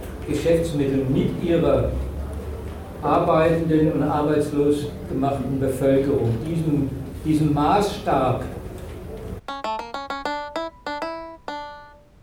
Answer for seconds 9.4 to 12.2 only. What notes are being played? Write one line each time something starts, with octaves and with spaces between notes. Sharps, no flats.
C#4
A3
A#3
C#4
C#4
D4
E4
D4
E4
D4